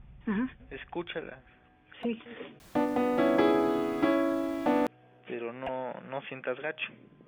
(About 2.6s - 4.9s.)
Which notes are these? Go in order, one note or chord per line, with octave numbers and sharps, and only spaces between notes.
B3 D4
B3
C#4 E4
E4 G#4
C#4 E4
B3 D4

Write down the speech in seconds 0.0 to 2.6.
Ajá. Escúchalas, Sí.